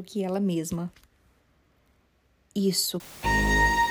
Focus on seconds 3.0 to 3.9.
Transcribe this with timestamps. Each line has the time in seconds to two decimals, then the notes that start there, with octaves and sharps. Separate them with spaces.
3.24 G#1 A#5